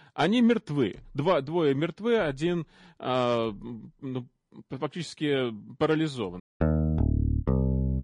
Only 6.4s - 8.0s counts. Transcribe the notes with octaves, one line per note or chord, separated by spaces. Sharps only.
D#2
D1
C2